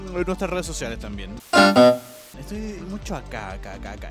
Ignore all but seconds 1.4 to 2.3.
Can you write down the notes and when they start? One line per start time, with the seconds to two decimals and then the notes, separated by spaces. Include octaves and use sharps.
1.53 G3 D4 F4
1.76 B2